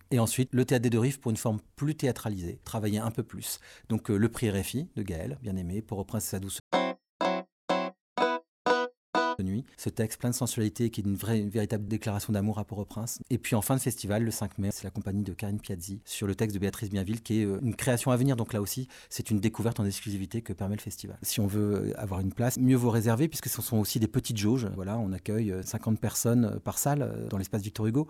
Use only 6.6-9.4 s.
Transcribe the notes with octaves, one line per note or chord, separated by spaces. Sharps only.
F#3 C4 E4
F#3 C4 E4
F#3 C4 E4
B3 E4 B4
B3 E4 B4
B3 E4 B4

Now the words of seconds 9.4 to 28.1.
nuit. Ce texte plein de sensualité qui est une vraie, une véritable déclaration d'amour à Port-au-Prince. Et puis en fin de festival, le 5 mai, c'est la compagnie de Karine Piazzi sur le texte de Béatrice Bienville, qui est euh, une création à venir. Donc là aussi, c'est une découverte en exclusivité que permet le festival. Si on veut euh, avoir une place, mieux vaut réserver, puisque ce sont aussi des petites jauges. Voilà, on accueille euh, 50 personnes euh, par salle euh, dans l'espace Victor Hugo.